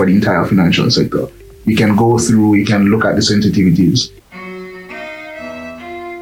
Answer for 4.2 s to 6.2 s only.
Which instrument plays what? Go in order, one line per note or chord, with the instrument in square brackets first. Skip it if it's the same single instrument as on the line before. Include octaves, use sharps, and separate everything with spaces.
[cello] F#3 F#4
D#4 F5
E2 E5
F4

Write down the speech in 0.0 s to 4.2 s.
the entire financial sector. You can go through, you can look at the sensitivities,